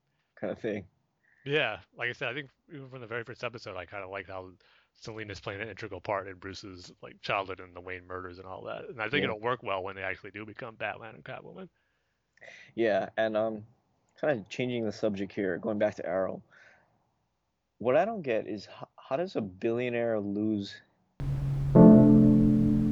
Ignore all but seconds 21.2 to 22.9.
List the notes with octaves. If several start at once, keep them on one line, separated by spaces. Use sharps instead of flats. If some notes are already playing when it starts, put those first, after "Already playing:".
Already playing: C#3
C3 F3 A3 D4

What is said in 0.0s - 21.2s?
kind of thing. Yeah, like I said, I think even from the very first episode, I kind of like how Selina's playing an integral part in Bruce's like childhood and the Wayne murders and all that. And I think Yeah. it'll work well when they actually do become Batman and Catwoman. Yeah, and um, kind of changing the subject here, going back to Arrow. What I don't get is how, how does a billionaire lose